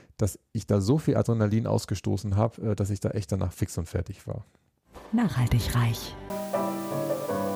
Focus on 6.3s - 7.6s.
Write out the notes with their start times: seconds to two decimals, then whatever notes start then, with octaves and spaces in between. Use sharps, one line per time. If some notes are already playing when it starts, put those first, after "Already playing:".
Already playing: G3 D#5
6.53 G3 D5 E5
6.91 D3 C#5 D#5
7.10 C5 D5
7.28 G2 B4 C#5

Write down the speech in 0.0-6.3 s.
dass ich da so viel Adrenalin ausgestoßen habe, äh, dass ich da echt danach fix und fertig war. Nachhaltig reich.